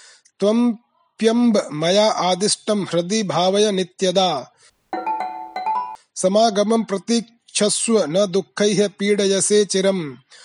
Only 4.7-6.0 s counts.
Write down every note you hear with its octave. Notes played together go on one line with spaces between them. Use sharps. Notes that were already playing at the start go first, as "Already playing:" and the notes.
E4 B4 F#5
A5
F#5
F#5
A5
B5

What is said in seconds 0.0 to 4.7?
त्वम्प्यम्ब मया आदिष्टं हृदि भावय नित्यदा।